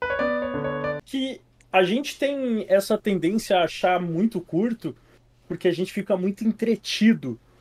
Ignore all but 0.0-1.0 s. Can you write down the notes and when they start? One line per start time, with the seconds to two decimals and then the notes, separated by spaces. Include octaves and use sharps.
0.02 B4
0.10 C#5
0.19 B3 D5
0.42 C#5
0.54 D3
0.64 C#5
0.84 D5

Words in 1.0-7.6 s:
que a gente tem essa tendência a achar muito curto, porque a gente fica muito entretido.